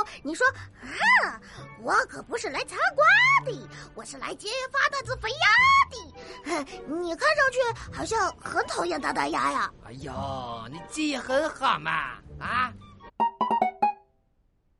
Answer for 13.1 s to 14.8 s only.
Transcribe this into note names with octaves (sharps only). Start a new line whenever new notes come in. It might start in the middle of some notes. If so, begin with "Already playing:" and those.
A#5
B5
A#5
F#5
G#5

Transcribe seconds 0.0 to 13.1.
你说，啊，我可不是来擦瓜的，我是来揭发那只肥鸭的。你看上去好像很讨厌大大鸭呀。哎呦，你记忆很好嘛，啊，